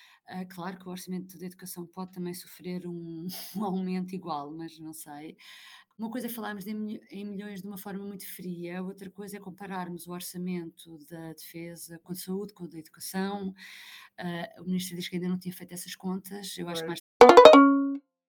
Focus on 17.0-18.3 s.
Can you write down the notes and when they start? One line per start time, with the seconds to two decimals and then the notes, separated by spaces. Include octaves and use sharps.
17.21 B3
17.29 F4
17.37 B4
17.45 D#5
17.53 C#4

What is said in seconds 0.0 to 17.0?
Eh, claro que o orçamento da educação pode também sofrer um, um aumento igual, mas não sei. Uma coisa é falarmos em, milhões de uma forma muito fria, outra coisa é compararmos o orçamento da defesa com a saúde, com a da educação. Uh, o ministro diz que ainda não tinha feito essas contas, eu acho que mais